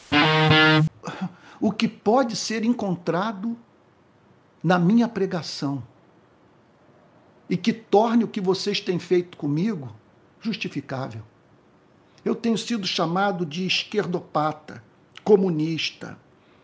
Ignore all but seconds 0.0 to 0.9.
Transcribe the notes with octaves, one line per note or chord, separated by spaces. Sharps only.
D3
D#3
D#3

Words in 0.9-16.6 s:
O que pode ser encontrado na minha pregação e que torne o que vocês têm feito comigo justificável. Eu tenho sido chamado de esquerdopata, comunista,